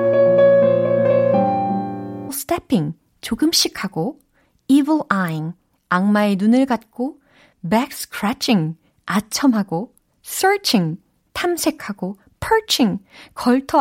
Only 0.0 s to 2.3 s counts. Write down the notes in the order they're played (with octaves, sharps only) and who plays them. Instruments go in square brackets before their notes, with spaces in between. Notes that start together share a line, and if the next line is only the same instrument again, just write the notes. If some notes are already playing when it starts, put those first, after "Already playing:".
Already playing: [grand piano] A#2 C#5
C#5
F3
C#5
A#2 C5
C#5
A#2
C5
C#5
G2 G5
G2